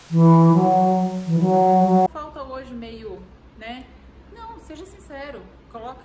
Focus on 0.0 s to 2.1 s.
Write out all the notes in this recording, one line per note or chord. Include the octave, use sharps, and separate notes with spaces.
E3
F#3
E3
F#3
F#3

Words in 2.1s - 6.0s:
falta hoje meio, né? Não, seja sincero. Coloque